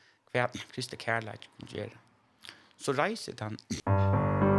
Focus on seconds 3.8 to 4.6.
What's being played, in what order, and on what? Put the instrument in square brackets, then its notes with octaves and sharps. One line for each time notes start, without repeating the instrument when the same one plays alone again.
[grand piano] G2
G1
G3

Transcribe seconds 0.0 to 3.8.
hva Kristi kærlighet kan gjøre. Så reiser den